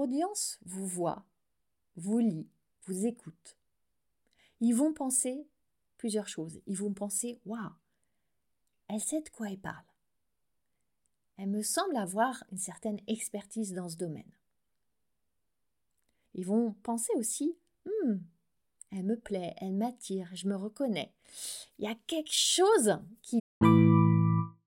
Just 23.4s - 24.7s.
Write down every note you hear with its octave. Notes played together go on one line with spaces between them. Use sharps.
A2 E3 B5 D6